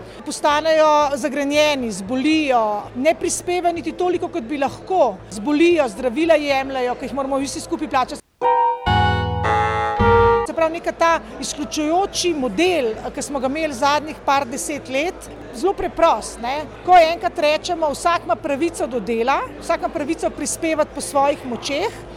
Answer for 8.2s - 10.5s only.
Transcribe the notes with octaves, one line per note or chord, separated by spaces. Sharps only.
B4 G5 A#5
E2 G#2 F#4 G#5
A2 G#5 A5
A1 F#2 G#3 G4 A#4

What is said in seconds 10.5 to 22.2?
Se pravi, neka ta izključujoči model, ki smo ga imeli zadnjih par deset let, zelo preprost. Ne? Ko enkrat rečemo, vsak ima pravico do dela, vsak ima pravico prispevati po svojih močeh,